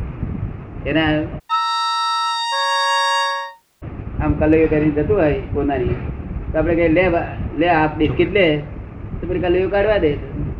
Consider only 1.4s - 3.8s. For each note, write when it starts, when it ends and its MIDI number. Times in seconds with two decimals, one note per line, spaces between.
1.51 3.52 82
1.51 2.36 88
2.53 3.47 73